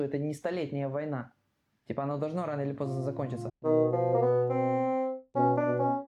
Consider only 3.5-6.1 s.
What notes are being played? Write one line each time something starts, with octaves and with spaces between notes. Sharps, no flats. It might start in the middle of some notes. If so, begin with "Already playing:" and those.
B2 D#3
F3
A#3
B3
C4
B2 C#4
D4
B2
C#4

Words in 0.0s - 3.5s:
Это не столетняя война. Типа, оно должно рано или поздно закончиться.